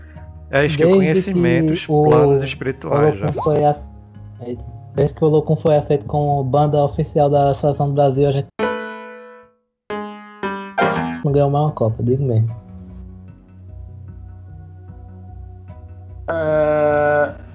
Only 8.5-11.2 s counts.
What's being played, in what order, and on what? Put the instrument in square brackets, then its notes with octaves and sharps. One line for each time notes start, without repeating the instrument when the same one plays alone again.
[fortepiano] A3 B4
G#3
G3
A1 G3 A#3 C5 F5 G5
E2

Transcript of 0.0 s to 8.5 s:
É isso que Desde conhecimentos, que o- planos O espirituais já. Olocum foi aceito. Desde que o Olocum foi aceito como banda oficial da Seleção do Brasil, a gente